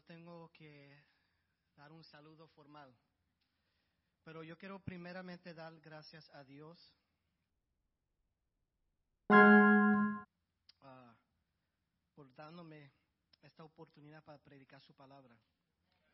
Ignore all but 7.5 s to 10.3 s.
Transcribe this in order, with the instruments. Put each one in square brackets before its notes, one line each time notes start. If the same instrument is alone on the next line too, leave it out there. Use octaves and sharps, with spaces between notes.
[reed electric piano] G#3 F#5 C6 F6 G#6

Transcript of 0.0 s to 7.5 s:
tengo que dar un saludo formal. Pero yo quiero primeramente dar gracias a Dios